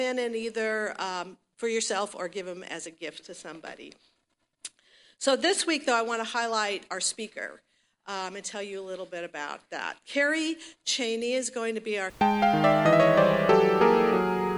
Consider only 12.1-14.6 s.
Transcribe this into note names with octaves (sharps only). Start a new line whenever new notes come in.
G#3 G5 A5
F5 G5
D#3
D5 E5
E3 D#5
E5
C#5 D#5
G3 C5 D5
F#3 G4 A4
A#3 G#4 A#4
F#3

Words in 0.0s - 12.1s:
in and either um, for yourself or give them as a gift to somebody. So this week, though, I want to highlight our speaker um, and tell you a little bit about that. Carrie Cheney is going to be our